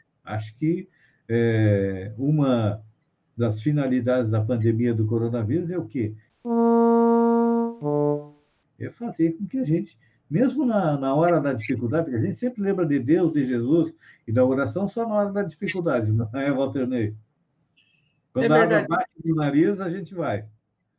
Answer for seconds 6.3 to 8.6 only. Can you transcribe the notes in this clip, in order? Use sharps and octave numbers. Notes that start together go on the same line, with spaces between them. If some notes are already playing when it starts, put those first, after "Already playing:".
A#3
D3